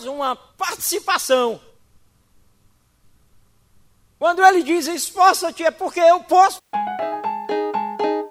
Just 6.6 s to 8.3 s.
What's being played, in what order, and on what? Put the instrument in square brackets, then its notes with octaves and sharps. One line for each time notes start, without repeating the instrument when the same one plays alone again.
[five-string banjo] G#3 [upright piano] G#5
[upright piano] F#5
[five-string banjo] D#4 G#4 [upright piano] E5
[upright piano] G#5
[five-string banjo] G#3 [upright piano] A5
[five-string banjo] D#4 G#4
[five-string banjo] G#3 [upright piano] A5
[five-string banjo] D#4 G#4 [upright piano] A5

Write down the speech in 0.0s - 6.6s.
uma participação. Quando ele diz esforça-te, é porque eu posso